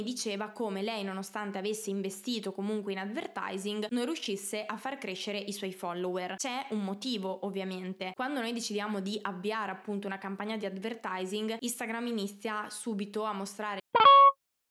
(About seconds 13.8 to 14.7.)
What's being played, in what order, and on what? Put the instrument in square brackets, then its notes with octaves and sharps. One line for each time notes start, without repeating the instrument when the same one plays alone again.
[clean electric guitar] A#4
A4
C#5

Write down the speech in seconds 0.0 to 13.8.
diceva come lei, nonostante avesse investito comunque in advertising, non riuscisse a far crescere i suoi follower. C'è un motivo, ovviamente. Quando noi decidiamo di avviare appunto una campagna di advertising, Instagram inizia subito a mostrare